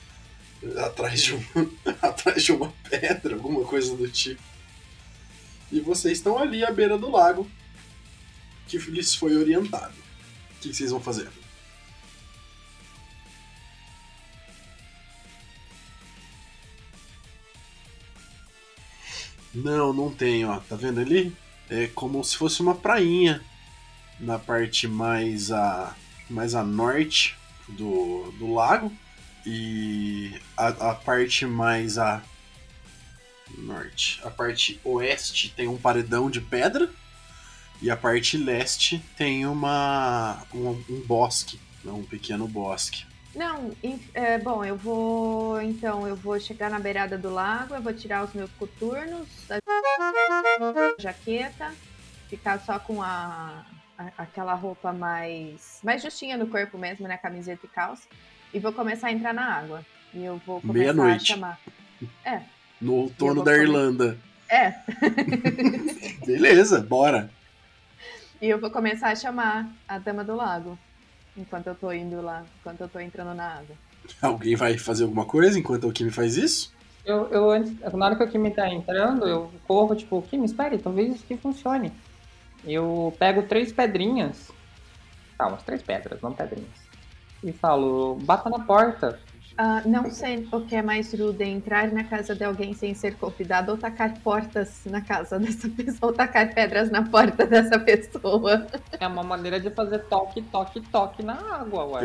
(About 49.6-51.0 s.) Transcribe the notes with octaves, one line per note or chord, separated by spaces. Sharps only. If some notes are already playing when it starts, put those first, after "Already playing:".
G#4
C#5 G#5
F4
A#4 F5
F4
A#4 F5
A#3
D#4 A#4